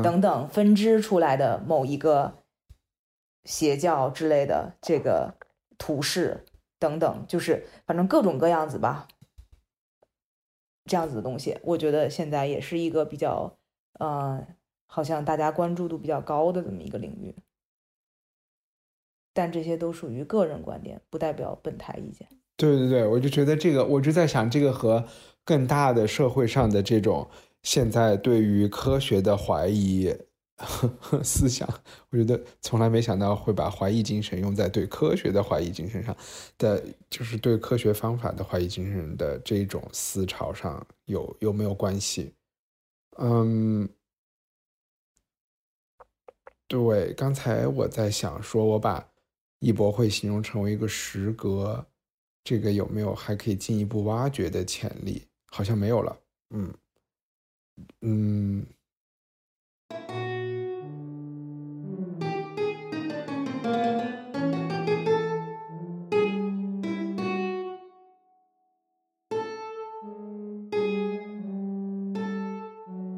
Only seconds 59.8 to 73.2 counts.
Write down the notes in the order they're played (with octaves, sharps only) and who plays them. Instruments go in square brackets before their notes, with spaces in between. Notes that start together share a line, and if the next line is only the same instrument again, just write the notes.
[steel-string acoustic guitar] E4
[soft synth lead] A#2 [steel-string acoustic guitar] F#4
[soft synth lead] D3
G3
F#3
F3
E3
[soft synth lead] D#3 [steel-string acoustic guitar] G4
[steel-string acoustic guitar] G#4
D#4
D4
C#4
C4
A#3
B3
A#3
B3
[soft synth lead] E3 [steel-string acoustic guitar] C#4
[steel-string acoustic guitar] F#4
G4
G#4
A4
[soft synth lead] E3
F3
[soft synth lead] G3 [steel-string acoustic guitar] G#4
[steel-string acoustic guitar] E4
F#4
A4
[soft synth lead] G#3
[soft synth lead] G3 [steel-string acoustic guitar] G#4
[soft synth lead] G#3
F#3
G3
[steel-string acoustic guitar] A4
[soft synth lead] F#3